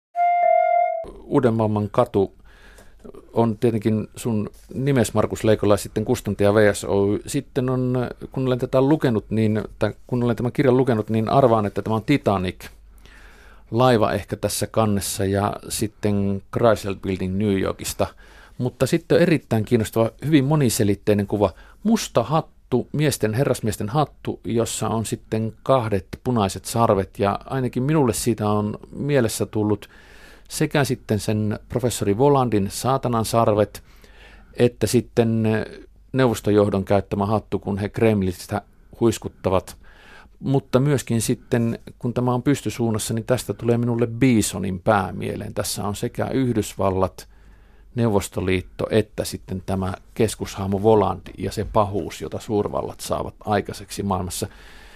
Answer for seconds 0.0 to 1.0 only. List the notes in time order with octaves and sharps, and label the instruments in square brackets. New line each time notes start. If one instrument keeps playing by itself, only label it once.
[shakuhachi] F5
[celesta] E5